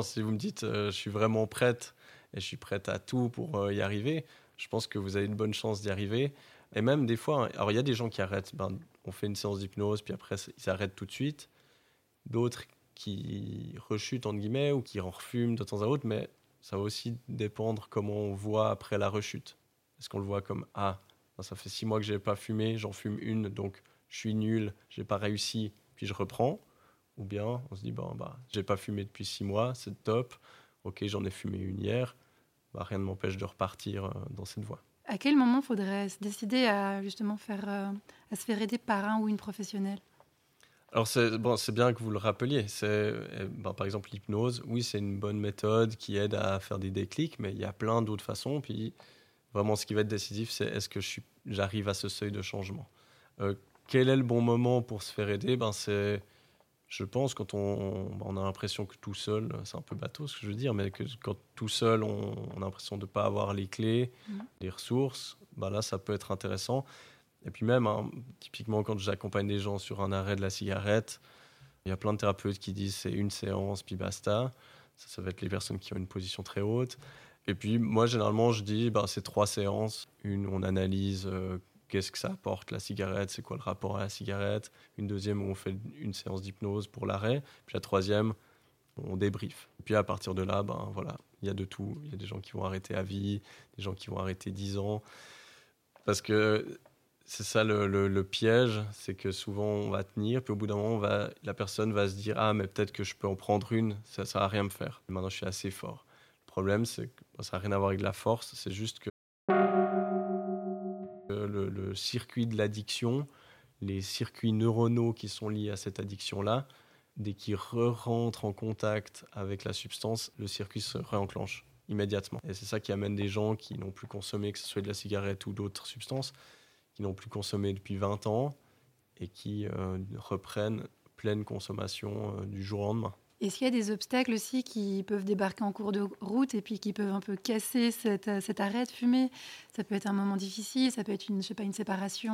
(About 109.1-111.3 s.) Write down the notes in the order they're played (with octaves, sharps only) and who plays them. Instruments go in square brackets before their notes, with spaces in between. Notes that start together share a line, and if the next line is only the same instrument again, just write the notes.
[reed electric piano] G3 F#4 D#5 F5